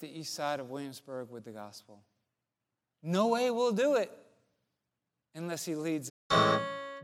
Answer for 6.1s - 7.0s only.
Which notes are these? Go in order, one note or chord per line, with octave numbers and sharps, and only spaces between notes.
A2 E3 G#3 C4 C#4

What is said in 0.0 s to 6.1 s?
the East Side of Williamsburg with the gospel. No way we'll do it unless He leads